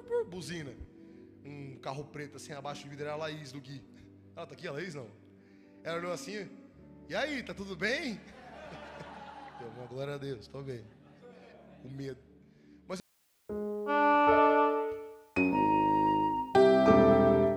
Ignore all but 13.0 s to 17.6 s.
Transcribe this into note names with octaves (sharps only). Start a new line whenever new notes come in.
G#3
D4
A4 D#5
F#2 D#7
G#1 A#5
C2 G4 E5
E1 A4 D6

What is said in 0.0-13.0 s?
buzina. Um carro preto assim, abaixo do vidro, era a Laís do Gui. Ela tá aqui, a Laís não? Ela olhou assim, e aí, tá tudo bem? Eu, glória a Deus, tô bem. O medo. Mas